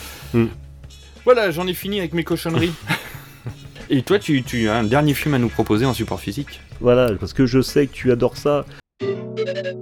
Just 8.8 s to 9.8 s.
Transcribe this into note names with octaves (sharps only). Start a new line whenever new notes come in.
B2 F#3 A3 G4
A4
C#5
D5
C#5